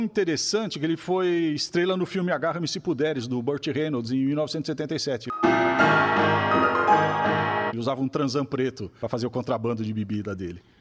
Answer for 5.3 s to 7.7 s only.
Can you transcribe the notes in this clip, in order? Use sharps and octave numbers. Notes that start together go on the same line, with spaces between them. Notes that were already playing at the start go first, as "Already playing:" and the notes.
Already playing: D#6
C2 A#2 F3
A#1 G#2 D#3 F6
G#1 G#2 D#3
F1 F2 F3 D#6
F6
C6
G#1 G#2 D#3 G#5
A#1 G#2 D#3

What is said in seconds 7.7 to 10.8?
Ele usava um Transan preto para fazer o contrabando de bebida dele.